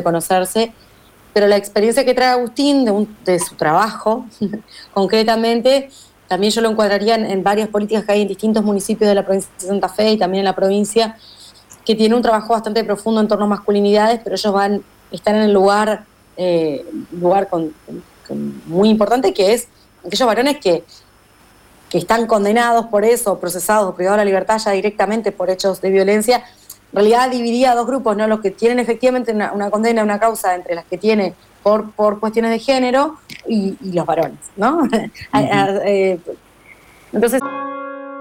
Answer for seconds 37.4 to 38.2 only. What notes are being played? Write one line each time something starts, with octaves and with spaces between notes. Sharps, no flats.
C#4 C5 G#5